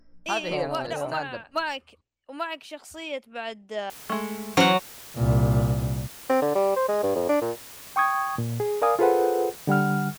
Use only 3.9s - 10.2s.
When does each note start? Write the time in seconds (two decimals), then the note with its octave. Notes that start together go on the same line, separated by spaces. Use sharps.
4.10 G#3 A3
4.57 E3 F#3 C#4 C5 F#5
5.17 C2 A#2
6.30 C4
6.42 D3
6.55 G3
6.76 C5
6.88 G#3
7.03 G2
7.15 F2
7.29 D4
7.41 A#2
7.96 G5 C#6 D#6 G#6
8.38 A#2
8.60 G#4
8.82 A#4 D5 F5 G#5 D#6
8.99 F4 G#4 A4 B4 C5 F#5
9.67 D3 G3 F#5 F6